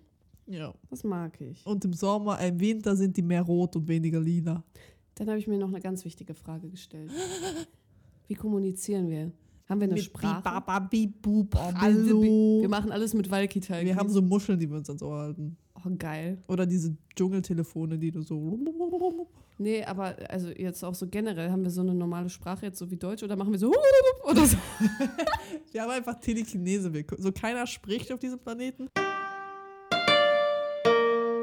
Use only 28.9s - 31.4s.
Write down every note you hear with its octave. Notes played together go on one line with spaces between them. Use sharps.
G4
F5
D5
A#3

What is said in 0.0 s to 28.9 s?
Ja. das mag ich. Und im Sommer, äh, im Winter sind die mehr rot und weniger lila. Dann habe ich mir noch eine ganz wichtige Frage gestellt. Wie kommunizieren wir? Haben wir eine Sprache? Baba, bip, bup, Wir hallo. machen alles mit Walkie-Talkie. Wir haben so Muscheln, die wir uns ans Ohr halten. Oh, geil. Oder diese Dschungeltelefone, die du so. Nee, aber also jetzt auch so generell, haben wir so eine normale Sprache jetzt so wie Deutsch oder machen wir so oder so? Wir haben einfach Telekinese. So keiner spricht auf diesem Planeten.